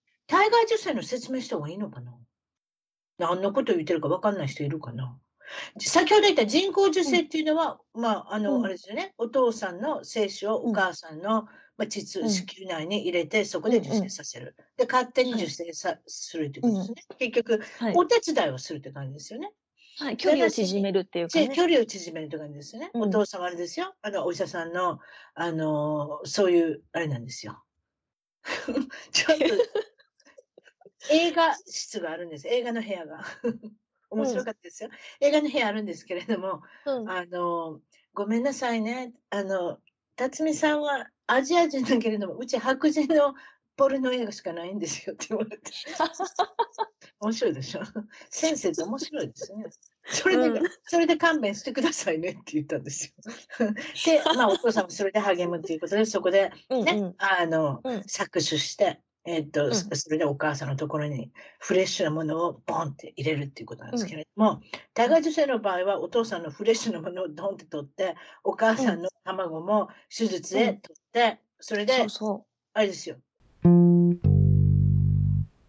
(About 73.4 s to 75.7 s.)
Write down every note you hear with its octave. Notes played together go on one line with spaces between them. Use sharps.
F3
G1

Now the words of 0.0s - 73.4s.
体外受精の説明した方がいいのかな？何のこと言ってるか分かんない人いるかな？先ほど言った人工授精っていうのは、うん、まあ、あの、うん、あれですよね。お父さんの精子をお母さんの、まあ、膣、子宮内に入れて、そこで受精させる。で、勝手に受精さ、するってことですね。結局、お手伝いをするって感じですよね。はい、距離を縮めるっていうか、ね、距離を縮めるって感じですよね。お父さんはあれですよ。あの、お医者さんの、あの、そういう、あれなんですよ。ちょっと、映画室があるんです。映画の部屋が。面白かったですよ、うん、映画の部屋あるんですけれども、うん、あの、ごめんなさいね。あの、辰巳さんはアジア人だけれども、うち白人のポルノ映画しかないんですよって言われて。面白いでしょ？先生って面白いですね。それで、うん、それで勘弁してくださいねって言ったんですよ。で、まあお父さんもそれで励むっていうことで、そこでね、うんうん、あの、うん、搾取して、えっ、と、うん、それでお母さんのところにフレッシュなものをボンって入れるっていうことなんですけれども、体外受精の場合はお父さんのフレッシュなものをドンって取って、お母さんの卵も手術で取って、それで、そうそうあれですよ。